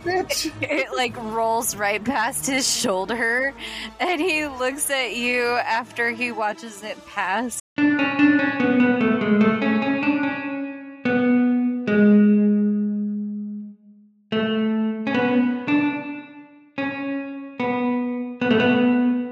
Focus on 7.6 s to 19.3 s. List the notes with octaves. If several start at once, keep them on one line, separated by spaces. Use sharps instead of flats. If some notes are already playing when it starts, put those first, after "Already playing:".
D4
C#4
D4
C#4
B3
B3
A3
G#3
A3
C#4
C#4
D4
C#4
B3
G#3
A3
C#4
B3
D4
C#4
B3
B3
A3
B3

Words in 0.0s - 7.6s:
bitch. It like rolls right past his shoulder, and he looks at you after he watches it pass